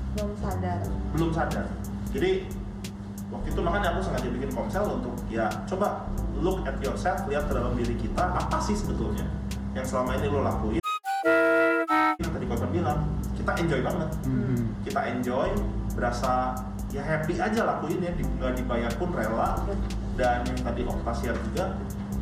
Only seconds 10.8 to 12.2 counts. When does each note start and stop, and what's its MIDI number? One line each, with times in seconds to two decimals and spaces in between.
10.84 10.97 87
11.06 11.21 79
11.06 11.21 90
11.23 11.82 64
11.23 11.82 70
11.23 11.82 76
11.88 12.10 63
11.88 12.10 78
11.88 12.10 81
11.88 12.10 88